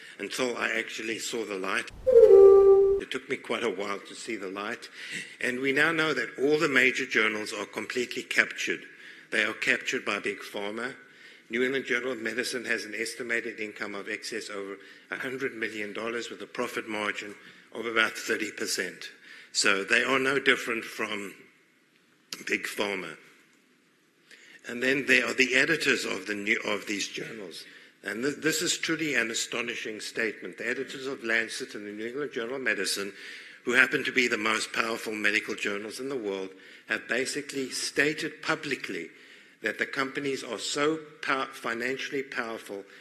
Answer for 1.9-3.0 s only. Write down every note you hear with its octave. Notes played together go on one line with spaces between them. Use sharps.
C5
A#4
A4
G4